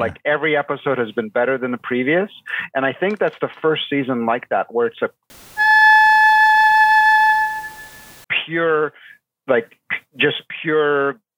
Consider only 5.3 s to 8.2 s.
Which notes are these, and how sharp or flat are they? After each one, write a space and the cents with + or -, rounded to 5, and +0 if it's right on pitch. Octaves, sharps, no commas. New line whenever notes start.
A5 -30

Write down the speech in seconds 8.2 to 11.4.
pure, like just pure,